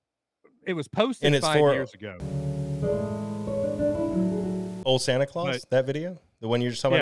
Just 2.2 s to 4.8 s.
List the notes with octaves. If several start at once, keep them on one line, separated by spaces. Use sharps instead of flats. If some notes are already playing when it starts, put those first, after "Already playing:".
Already playing: D2 C#3 F#3
A2 E3 G#3 D5
C#5
D4
D4
E4
A2 F#3 E4
G#4
F#4